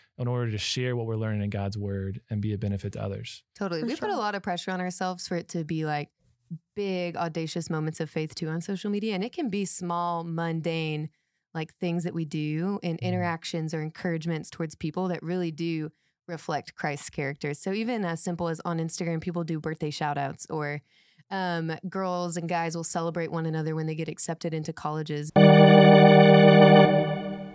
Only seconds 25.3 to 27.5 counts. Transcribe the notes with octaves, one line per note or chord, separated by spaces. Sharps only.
D#3 G3 D5 F#5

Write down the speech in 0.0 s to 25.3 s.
in order to share what we're learning in God's word and be a benefit to others. Totally. For we sure. put a lot of pressure on ourselves for it to be like big, audacious moments of faith too on social media. And it can be small, mundane, like things that we do and mm-hmm. interactions or encouragements towards people that really do reflect Christ's character. So even as simple as on Instagram, people do birthday shout outs or um, girls and guys will celebrate one another when they get accepted into colleges.